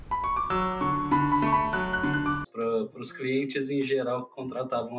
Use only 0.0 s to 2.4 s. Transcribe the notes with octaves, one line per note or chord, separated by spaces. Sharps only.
B5
C#6
D6
F#3 E6
D3 C#6
D3 B5
B5
A3 C#6
B5
F#3 F#6
F#6
D3
F#6
D6